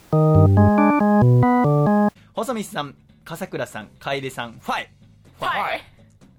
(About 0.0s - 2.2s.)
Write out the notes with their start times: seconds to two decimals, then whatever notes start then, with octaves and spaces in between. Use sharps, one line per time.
0.13 D#3
0.35 G2
0.57 G#3
0.78 D4
1.00 G#3
1.22 B2
1.43 B3
1.64 D3
1.87 G#3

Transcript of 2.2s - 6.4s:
細見さん、笠倉さん、楓さん、ファイファイはい。